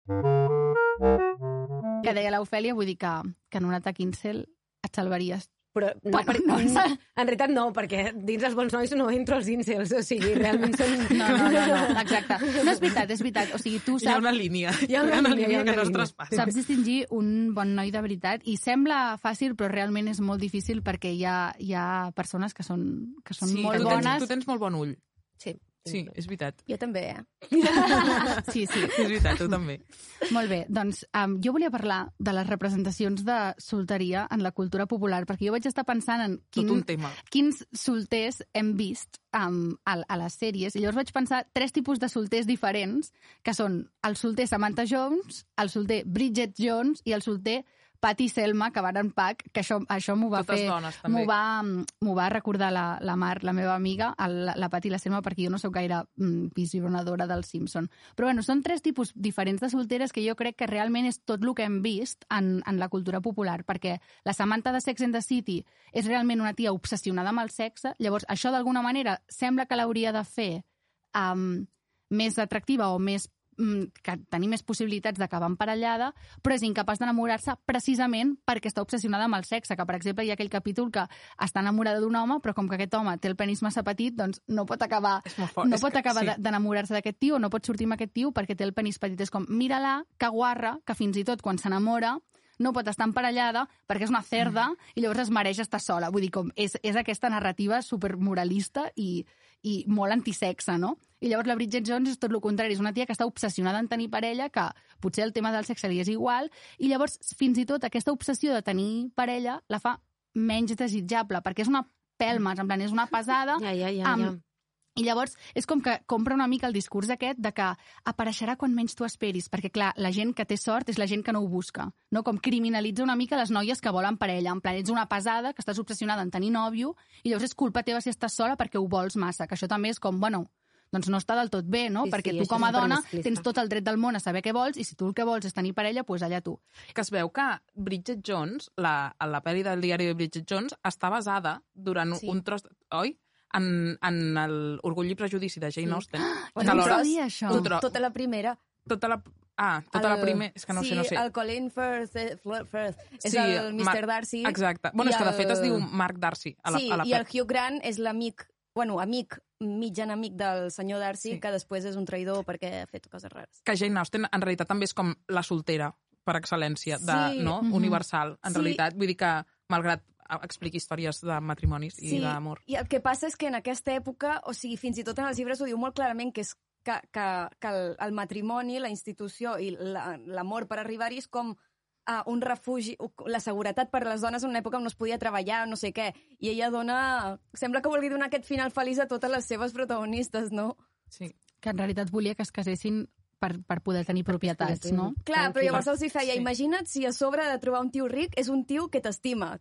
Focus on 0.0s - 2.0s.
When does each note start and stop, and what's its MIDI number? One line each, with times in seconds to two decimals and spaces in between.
0.08 0.20 43
0.22 0.44 49
0.48 0.71 50
0.74 0.91 70
0.97 1.17 36
1.18 1.30 66
1.35 1.64 48
1.67 1.80 49
1.82 2.01 57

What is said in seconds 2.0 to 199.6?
que deia l'Ofèlia, vull dir que, que en un atac incel et salvaries Però no, Bueno, per, no, s'ha- en realitat no, perquè dins els bons nois no entro als incels, o sigui, realment són... No, no, no, no, exacte. No és veritat, és veritat. O sigui, tu Hi ha saps, una línia. Hi ha una línia, hi ha que una no es línia. traspassa. saps distingir un bon noi de veritat i sembla fàcil, però realment és molt difícil perquè hi ha, hi ha persones que són, que són Sí, molt tu bones. Tens, tu tens molt bon ull. Sí. Sí, és veritat. Jo també, eh? Sí, sí. És veritat, tu també. Molt bé, doncs um, jo volia parlar de les representacions de solteria en la cultura popular, perquè jo vaig estar pensant en quin, Tot un tema. quins solters hem vist um, a, a les sèries, i llavors vaig pensar tres tipus de solters diferents, que són el solter Samantha Jones, el solter Bridget Jones i el solter Patty Selma, que van en pack, que això, això m'ho va Totes fer... dones, també. M'ho va, m'ho va recordar la, la Mar, la meva amiga, el, la Patty i la Selma, perquè jo no sóc gaire mm, visionadora del Simpson. Però bueno, són tres tipus diferents de solteres que jo crec que realment és tot el que hem vist en, en la cultura popular, perquè la Samantha de Sex and the City és realment una tia obsessionada amb el sexe, llavors això d'alguna manera sembla que l'hauria de fer um, més atractiva o més mm, que tenir més possibilitats d'acabar emparellada, però és incapaç d'enamorar-se precisament perquè està obsessionada amb el sexe, que per exemple hi ha aquell capítol que està enamorada d'un home, però com que aquest home té el penis massa petit, doncs no pot acabar, fort, no pot acabar sí. de- d'enamorar-se d'aquest tio, no pot sortir amb aquest tio perquè té el penis petit. És com, mira-la, que guarra, que fins i tot quan s'enamora no pot estar emparellada perquè és una cerda Mm. i llavors es mereix estar sola. Vull dir, com és, és aquesta narrativa supermoralista i, i molt antisexe, no? I llavors la Bridget Jones és tot el contrari, és una tia que està obsessionada en tenir parella, que potser el tema del sexe li és igual, i llavors fins i tot aquesta obsessió de tenir parella la fa menys desitjable, perquè és una pelmes, en plan, és una pesada, Ja, ja, ja, amb- ja. I llavors és com que compra una mica el discurs aquest de que apareixerà quan menys tu esperis, perquè clar, la gent que té sort és la gent que no ho busca, no? Com criminalitza una mica les noies que volen parella, en plan, ets una pesada que estàs obsessionada en tenir nòvio i llavors és culpa teva si estàs sola perquè ho vols massa, que això també és com, bueno, doncs no està del tot bé, no? Sí, perquè sí, tu com a dona tens tot el dret del món a saber què vols i si tu el que vols és tenir parella, doncs allà tu. Que es veu que Bridget Jones, la, la pel·li del diari de Bridget Jones, està basada durant Sí. un tros... Oi? En, en el Orgull i Prejudici de Jane Austen. Oh, no ho sabia, això. Tro- Tota la primera. tota la... Ah, tota El- la primera... És que no sí, sé, no sé. el Colin Firth, eh, Firth és el Mr. Mar- Darcy. Exacte. Bueno, és que de el- fet es diu Mark Darcy a la, sí, a la i el. Hugh Grant és l'amic, bueno, amic, mig enemic del senyor Darcy, Sí. que després és un traïdor perquè ha fet coses rares. Que Jane Austen en realitat també és com la soltera per excel·lència, de, Sí. no? Mhm. universal, en Sí. realitat. Vull dir que, malgrat expliqui històries de matrimonis i d'amor. i el que passa és que en aquesta època, o sigui, fins i tot en els llibres ho diu molt clarament, que és que, que, que el, el matrimoni, la institució i la- l'amor per arribar-hi és com uh, un refugi, la seguretat per a les dones en una època on no es podia treballar, no sé què. I ella dona... Sembla que vulgui donar aquest final feliç a totes les seves protagonistes, no? Sí. Que en realitat volia que es casessin per, per poder tenir propietats, no? Clar, però llavors els hi feia, Sí. imagina't si a sobre de trobar un tio ric és un tio que t'estima.